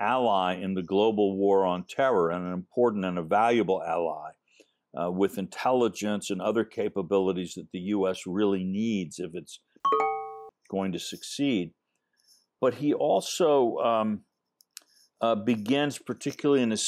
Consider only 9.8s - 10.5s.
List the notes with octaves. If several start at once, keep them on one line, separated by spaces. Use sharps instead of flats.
C#6
A4
G5